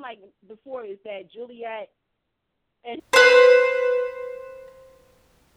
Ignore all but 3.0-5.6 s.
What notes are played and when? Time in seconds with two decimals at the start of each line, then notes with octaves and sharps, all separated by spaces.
3.13 B4 C5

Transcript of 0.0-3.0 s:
like before is that Juliet and